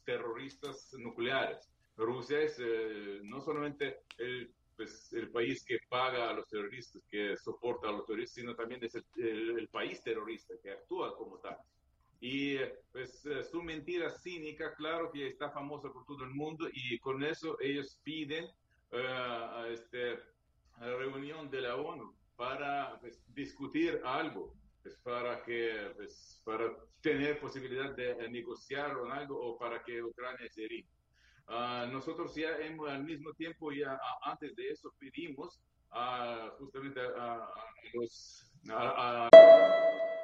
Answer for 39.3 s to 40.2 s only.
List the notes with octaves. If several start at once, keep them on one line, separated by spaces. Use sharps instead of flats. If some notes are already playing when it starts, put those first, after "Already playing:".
E5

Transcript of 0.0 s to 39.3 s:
terroristas nucleares. Rusia es eh, no solamente el, pues, el país que paga a los terroristas, que soporta a los terroristas, sino también es el, país terrorista que actúa como tal. Y pues eh, su mentira cínica, claro que está famosa por todo el mundo y con eso ellos piden a este, la reunión de la ONU para pues, discutir algo para que para tener posibilidad de negociar o algo o para que Ucrania se rinda. Ah, nosotros ya hemos, al mismo tiempo, ya antes de eso, pedimos a, justamente a, a,